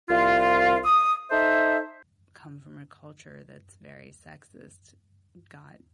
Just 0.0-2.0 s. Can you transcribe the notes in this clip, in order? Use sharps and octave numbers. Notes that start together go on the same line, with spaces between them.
C2 F4
D#6
D#4 A4 C5 E5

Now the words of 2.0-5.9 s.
come from a culture that's very sexist got